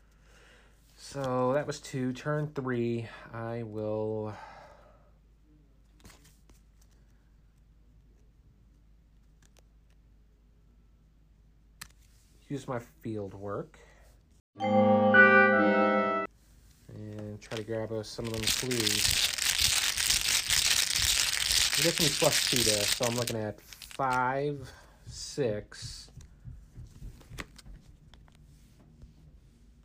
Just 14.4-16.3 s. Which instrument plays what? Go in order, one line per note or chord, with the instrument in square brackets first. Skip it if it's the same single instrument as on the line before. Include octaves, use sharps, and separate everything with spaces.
[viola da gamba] G#2 A#3 [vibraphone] G#3 C5 G5
[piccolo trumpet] G4 [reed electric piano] F#6
[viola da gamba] G2 D#4 [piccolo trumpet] E5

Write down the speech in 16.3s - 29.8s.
and try to grab us some of them clues. It gets me plus two there, so I'm looking at five, six.